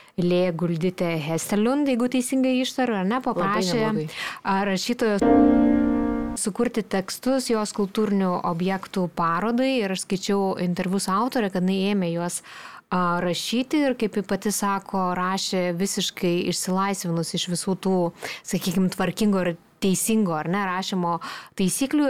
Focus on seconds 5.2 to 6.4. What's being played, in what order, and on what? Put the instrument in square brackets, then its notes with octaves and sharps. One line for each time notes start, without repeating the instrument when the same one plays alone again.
[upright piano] A#3 C4 D4